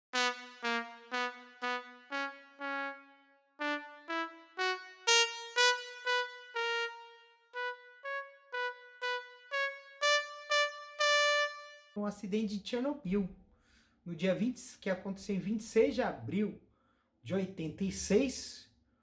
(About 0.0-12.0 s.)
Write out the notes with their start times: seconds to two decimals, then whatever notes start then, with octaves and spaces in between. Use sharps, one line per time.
0.14 B3
0.64 A#3
1.12 B3
1.62 B3
2.11 C#4
2.60 C#4
3.60 D4
4.09 E4
4.59 F#4
5.08 A#4
5.57 B4
6.06 B4
6.56 A#4
7.55 B4
8.05 C#5
8.53 B4
9.02 B4
9.52 C#5
10.02 D5
10.51 D5
11.01 D5